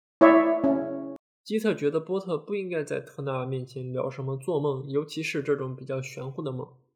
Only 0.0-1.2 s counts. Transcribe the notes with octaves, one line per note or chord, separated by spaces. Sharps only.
E4 C#5 D5 E5
C#4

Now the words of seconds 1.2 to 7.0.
基特觉得波特不应该在特纳面前聊什么做梦，尤其是这种比较玄乎的梦。